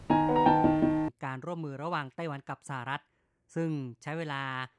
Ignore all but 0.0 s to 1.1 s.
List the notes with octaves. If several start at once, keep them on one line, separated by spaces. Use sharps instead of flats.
D#3 G#5 A#5
B3
A#5
D#3 G5 A5
D#3
D#3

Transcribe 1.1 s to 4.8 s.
การร่วมมือระหว่างไต้หวันกับสหรัฐซึ่งใช้เวลา